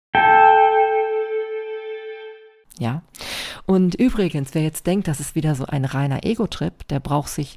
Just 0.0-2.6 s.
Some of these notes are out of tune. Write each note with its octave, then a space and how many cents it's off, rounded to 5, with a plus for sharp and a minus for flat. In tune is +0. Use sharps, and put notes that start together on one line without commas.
A4 -10 G5 +10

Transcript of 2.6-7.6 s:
Ja. Und übrigens, wer jetzt denkt, das ist wieder so ein reiner Ego-Trip, der braucht sich